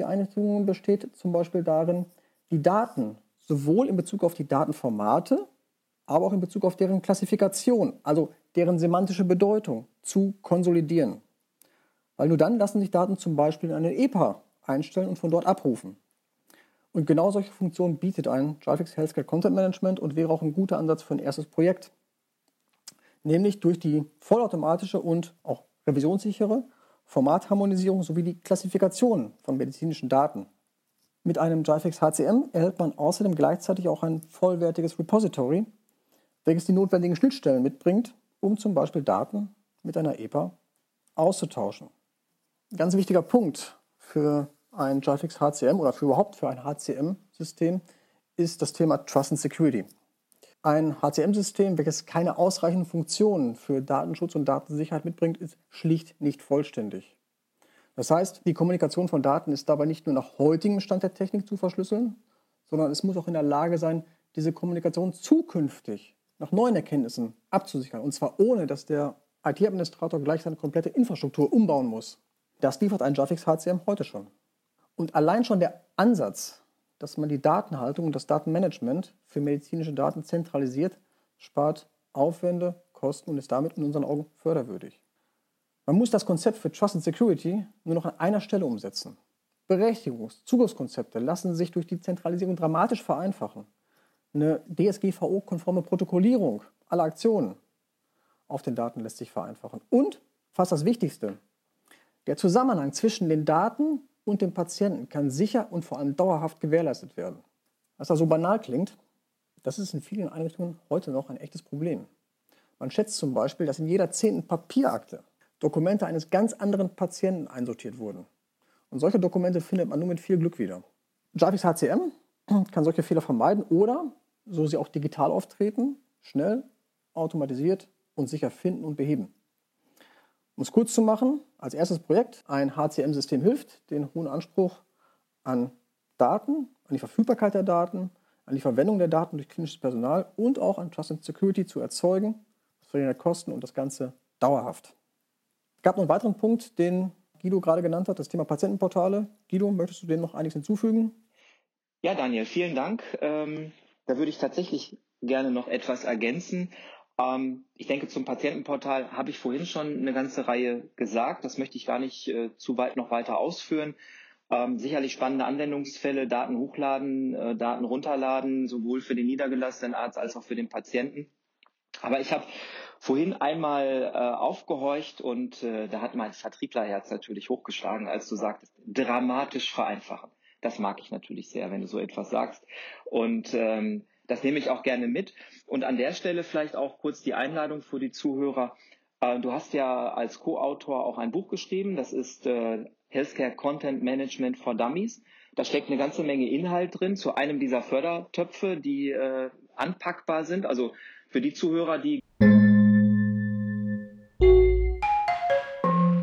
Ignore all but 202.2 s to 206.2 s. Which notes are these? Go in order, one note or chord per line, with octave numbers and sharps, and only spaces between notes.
A2 G#3 C5 A6
A1 F#4 C7
G#5
F5
C#5
F3